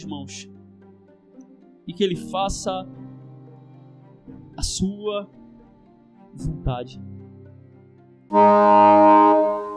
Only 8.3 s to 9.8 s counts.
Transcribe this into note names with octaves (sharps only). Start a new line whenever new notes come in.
G#3 D#4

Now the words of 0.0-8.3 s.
mãos e que Ele faça a Sua vontade.